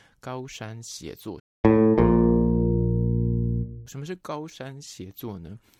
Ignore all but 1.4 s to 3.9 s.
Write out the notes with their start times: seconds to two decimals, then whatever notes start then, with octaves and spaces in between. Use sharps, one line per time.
1.65 A2
1.98 A#1 A#2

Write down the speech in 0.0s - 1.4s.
高山协作。